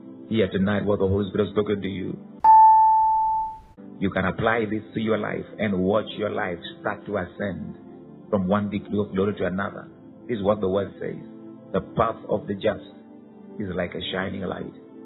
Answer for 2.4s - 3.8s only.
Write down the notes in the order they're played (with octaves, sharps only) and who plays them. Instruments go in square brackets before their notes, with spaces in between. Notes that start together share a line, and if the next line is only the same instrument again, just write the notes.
[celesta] A5